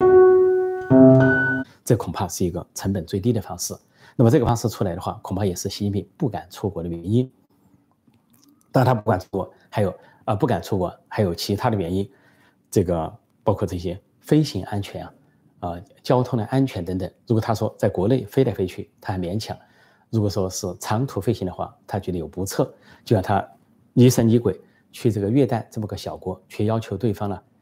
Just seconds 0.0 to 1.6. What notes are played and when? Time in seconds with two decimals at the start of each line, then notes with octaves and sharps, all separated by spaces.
0.01 F#4
0.90 C3
1.20 F#6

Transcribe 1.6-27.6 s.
这恐怕是一个成本最低的方式。那么这个方式出来的话，恐怕也是习近平不敢出国的原因。当然，他不敢出国，还有啊不敢出国，还有其他的原因。这个包括这些飞行安全啊，啊交通的安全等等。如果他说在国内飞来飞去，他还勉强；如果说是长途飞行的话，他觉得有不测，就让他疑神疑鬼去这个约旦这么个小国，却要求对方呢